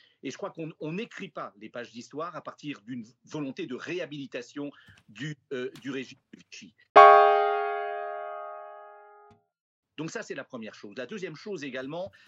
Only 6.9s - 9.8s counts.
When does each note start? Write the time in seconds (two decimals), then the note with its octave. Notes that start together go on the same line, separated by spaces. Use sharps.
6.96 G#4 D#5 F5 G5 C#6